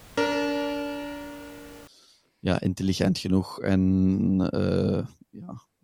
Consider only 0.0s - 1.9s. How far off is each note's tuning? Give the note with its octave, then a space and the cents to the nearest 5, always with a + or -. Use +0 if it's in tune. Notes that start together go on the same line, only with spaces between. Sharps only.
D4 -30 A#4 +0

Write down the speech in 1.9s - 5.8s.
ja, intelligent genoeg en ja,